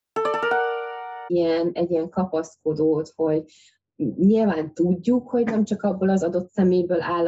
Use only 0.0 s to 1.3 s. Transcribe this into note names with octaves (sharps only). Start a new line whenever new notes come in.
A4
D5
A4
A#4
F#5